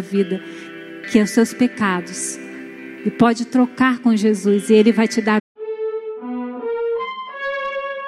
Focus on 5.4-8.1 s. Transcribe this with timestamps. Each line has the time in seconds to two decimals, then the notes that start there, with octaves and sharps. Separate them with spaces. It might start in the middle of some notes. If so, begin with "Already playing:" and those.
5.59 A4
6.19 B3
6.60 A#4
6.98 C6
7.31 C#5